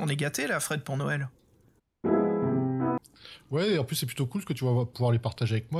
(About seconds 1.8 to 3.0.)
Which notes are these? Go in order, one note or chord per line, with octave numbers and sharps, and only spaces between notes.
F3 G#3 B3 E4
C3
B3 E4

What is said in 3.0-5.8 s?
Ouais, en plus c'est plutôt cool ce que tu vas pouvoir les partager avec moi,